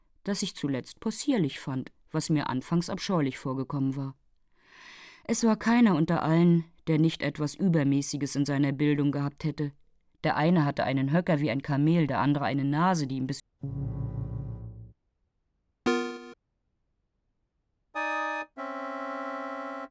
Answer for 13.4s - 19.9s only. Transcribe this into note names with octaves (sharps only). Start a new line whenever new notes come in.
A#1 A2 C#3
B3 F4 A#4
D#4 D5 G#5 D#6
C4 C#4 E5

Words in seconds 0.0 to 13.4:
dass ich zuletzt possierlich fand, was mir anfangs abscheulich vorgekommen war. Es war keiner unter allen, der nicht etwas Übermäßiges in seiner Bildung gehabt hätte, der eine hatte einen Höcker wie ein Kamel, der andere eine Nase, die ihm bis